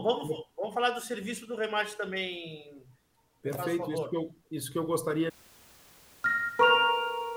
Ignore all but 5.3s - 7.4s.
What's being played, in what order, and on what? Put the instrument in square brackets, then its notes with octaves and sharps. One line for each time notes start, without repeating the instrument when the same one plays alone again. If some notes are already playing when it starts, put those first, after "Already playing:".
[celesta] F6 A#6
[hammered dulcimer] A#4 [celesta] B4 C#6 F7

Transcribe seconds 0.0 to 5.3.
vamos, vamos falar do serviço do remate também. Perfeito, isso que, eu, isso que eu gostaria